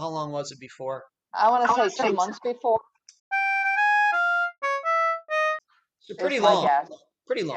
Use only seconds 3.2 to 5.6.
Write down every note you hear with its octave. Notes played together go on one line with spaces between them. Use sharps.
G5
G5
G#5
F5
C#5
E5
D#5